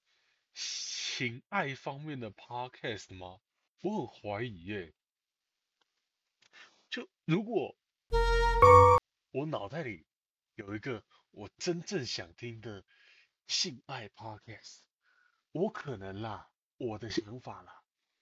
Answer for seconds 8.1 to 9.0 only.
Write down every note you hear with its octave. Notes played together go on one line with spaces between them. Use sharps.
F1 A#4
F#2 B4 A#5 C#6 D6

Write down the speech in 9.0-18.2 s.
我脑袋里有一个我真正想听的 性爱 podcast，我可能啦，我的想法啦，